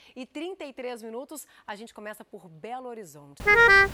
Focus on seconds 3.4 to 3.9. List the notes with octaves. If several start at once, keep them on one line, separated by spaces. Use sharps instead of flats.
G#4
A#4
G4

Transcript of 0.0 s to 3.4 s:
e 33 minutos, a gente começa por Belo Horizonte.